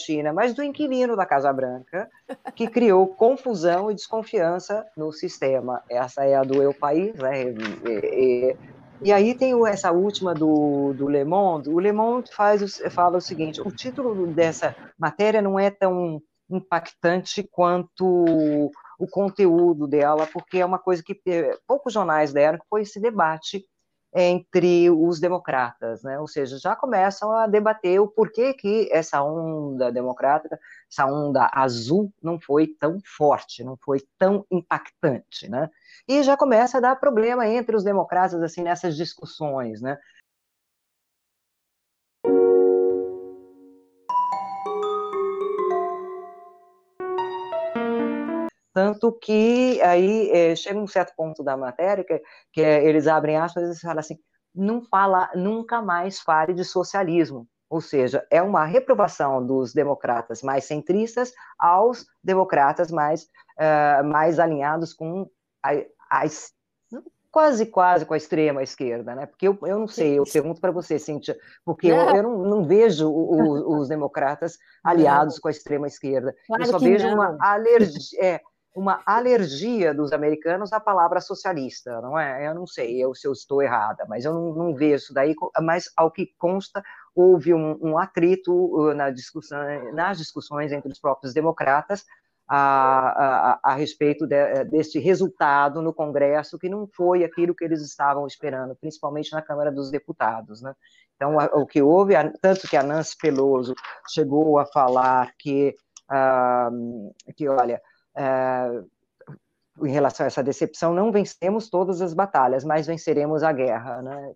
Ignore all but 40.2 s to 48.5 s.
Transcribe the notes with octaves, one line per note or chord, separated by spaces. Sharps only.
C#4 F#4 A#4
B5
G5
G#4
D#6
G4
G#4
F#4
F5
F#4
A#5
E5
A#3
D4
E4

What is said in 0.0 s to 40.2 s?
China, mas do inquilino da Casa Branca, que criou confusão e desconfiança no sistema. Essa é a do Eu País, né, e- e- E aí tem essa última do, do Le Monde. O Le Monde faz, fala o seguinte: o título dessa matéria não é tão impactante quanto o conteúdo dela, porque é uma coisa que eh, poucos jornais deram, que foi esse debate entre os democratas, né? Ou seja, já começam a debater o porquê que essa onda democrática, essa onda azul, não foi tão forte, não foi tão impactante, né? E já começa a dar problema entre os democratas assim nessas discussões, né?